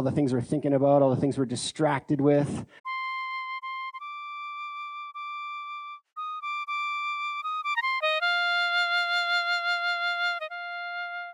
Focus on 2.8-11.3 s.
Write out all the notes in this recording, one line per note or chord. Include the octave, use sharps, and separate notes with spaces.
C6
C6
C6
D6
D6
D#6
D6
D6
D#6
D6
A#5
C6
D#5
F5
D#5
F5